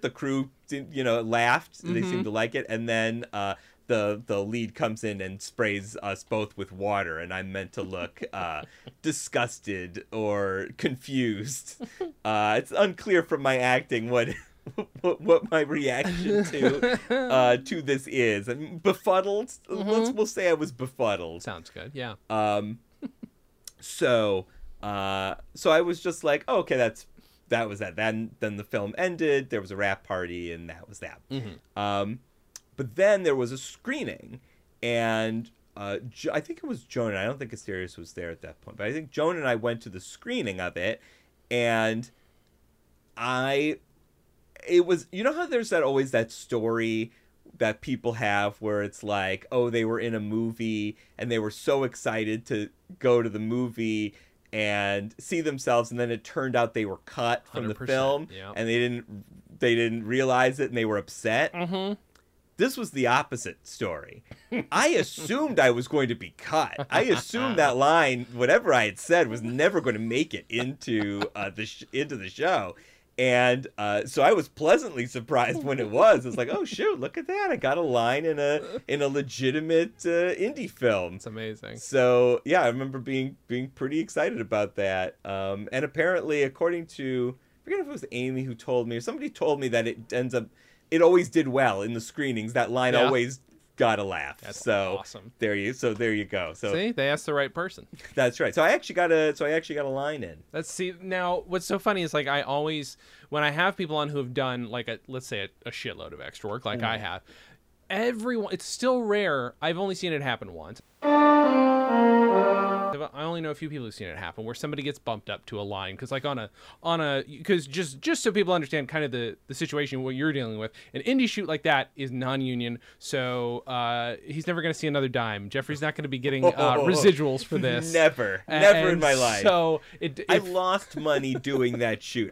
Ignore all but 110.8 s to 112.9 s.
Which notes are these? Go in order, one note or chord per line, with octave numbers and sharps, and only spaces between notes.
D4
C4
A#3
G3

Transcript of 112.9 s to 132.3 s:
I've, I only know a few people who've seen it happen where somebody gets bumped up to a line because like on a on a because just just so people understand kind of the the situation what you're dealing with. An indie shoot like that is non-union, so uh, he's never going to see another dime. Geoffrey's not going to be getting uh, residuals for this. Never, A- never in my life. So it, I lost money doing that shoot.